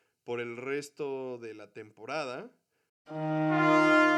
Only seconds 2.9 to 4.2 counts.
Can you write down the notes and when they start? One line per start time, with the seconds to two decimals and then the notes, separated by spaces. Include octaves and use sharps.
3.12 D#3
3.52 F4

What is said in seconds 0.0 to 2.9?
por el resto de la temporada.